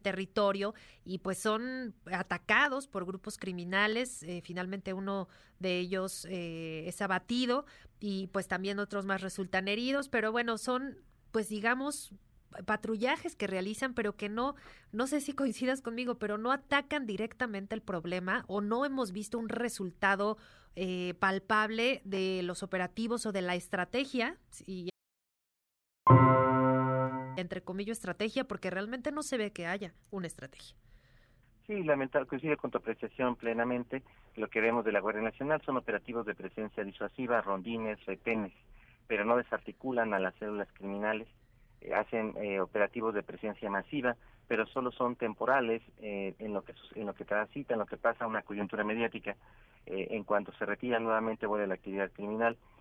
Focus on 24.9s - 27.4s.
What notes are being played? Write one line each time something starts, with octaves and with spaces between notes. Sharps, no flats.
C3 C6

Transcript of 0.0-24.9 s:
territorio y pues son atacados por grupos criminales. Eh, finalmente uno de ellos eh, es abatido y pues también otros más resultan heridos, pero bueno, son pues digamos patrullajes que realizan, pero que no, no sé si coincidas conmigo, pero no atacan directamente el problema o no hemos visto un resultado eh, palpable de los operativos o de la estrategia, y